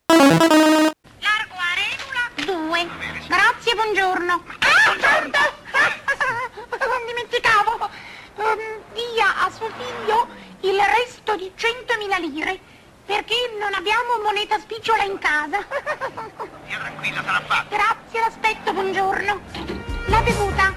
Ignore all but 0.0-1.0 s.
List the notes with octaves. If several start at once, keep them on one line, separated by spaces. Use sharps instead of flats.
E4
C#4
E3
E4
D#4